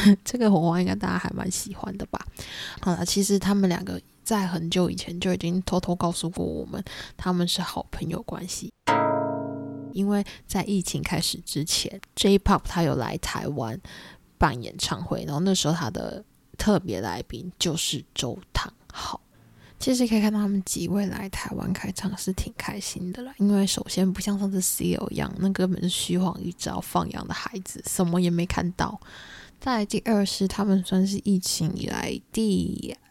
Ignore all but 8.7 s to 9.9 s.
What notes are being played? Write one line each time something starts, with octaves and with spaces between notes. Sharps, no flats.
A2 C#3 A#3 D#4 E4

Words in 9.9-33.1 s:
因为在疫情开始之前，J-Pop 他有来台湾。办演唱会，然后那时候他的特别来宾就是周汤豪。其实可以看到他们几位来台湾开唱是挺开心的啦，因为首先不像上次 CEO 一样，那根本是虚晃一招、放羊的孩子，什么也没看到。再第二是他们算是疫情以来第